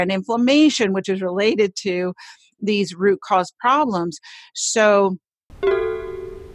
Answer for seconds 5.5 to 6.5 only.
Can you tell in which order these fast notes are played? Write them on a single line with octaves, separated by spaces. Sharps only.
G4 F#4 A4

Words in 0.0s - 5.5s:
and inflammation, which is related to these root cause problems. So,